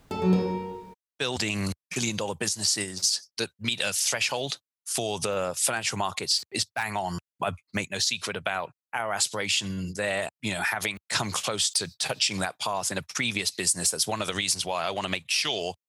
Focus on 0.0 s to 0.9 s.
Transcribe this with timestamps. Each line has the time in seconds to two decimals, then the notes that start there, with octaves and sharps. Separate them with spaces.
0.11 A4
0.22 F#3
0.33 A#4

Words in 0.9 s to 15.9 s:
building billion dollar businesses that meet a threshold for the financial markets is bang on. I make no secret about our aspiration there, you know, having come close to touching that path in a previous business. That's one of the reasons why I want to make sure